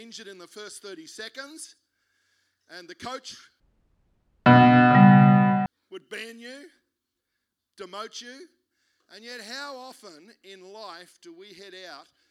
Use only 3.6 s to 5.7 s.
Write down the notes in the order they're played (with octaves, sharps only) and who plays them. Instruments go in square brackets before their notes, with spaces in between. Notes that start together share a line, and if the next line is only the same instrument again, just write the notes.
[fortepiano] B2
[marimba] C#3 G3